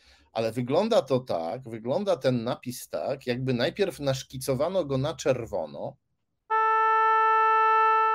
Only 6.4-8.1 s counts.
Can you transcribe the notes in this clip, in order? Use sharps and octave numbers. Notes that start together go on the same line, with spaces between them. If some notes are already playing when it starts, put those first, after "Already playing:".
A4